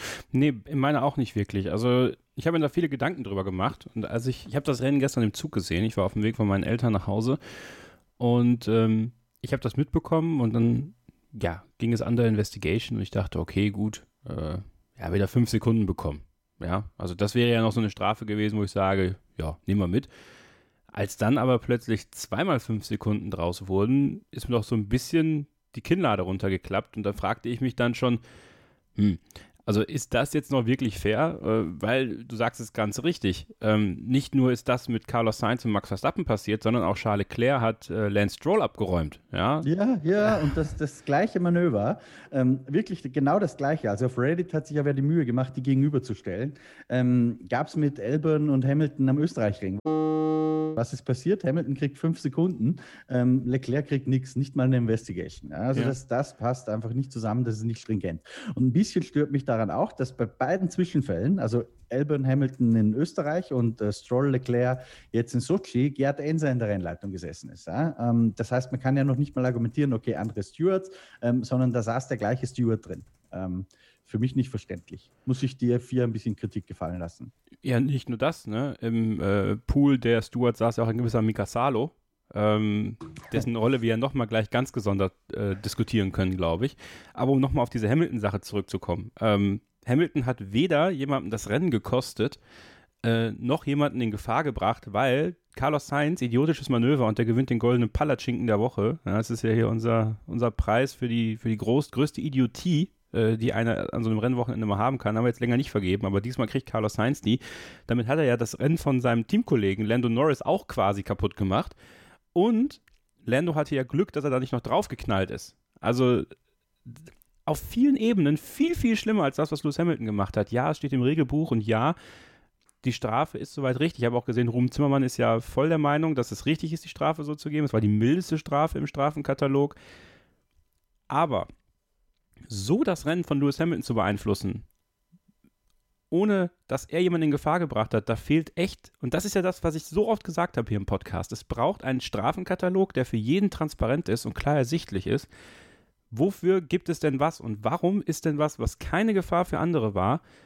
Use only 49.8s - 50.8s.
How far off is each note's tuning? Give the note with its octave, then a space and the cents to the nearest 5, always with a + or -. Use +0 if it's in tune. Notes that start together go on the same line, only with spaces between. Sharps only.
D#3 +5